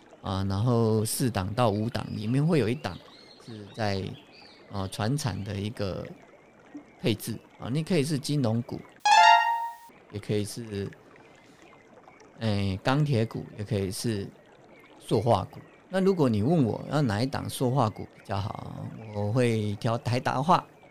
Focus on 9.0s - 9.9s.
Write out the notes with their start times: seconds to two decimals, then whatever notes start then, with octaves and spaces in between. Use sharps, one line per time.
9.05 G#5
9.11 A5
9.17 F5
9.23 A#5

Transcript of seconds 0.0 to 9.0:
啊，然后四档到五档里面会有一档是在啊船产的一个配置啊，你可以是金融股，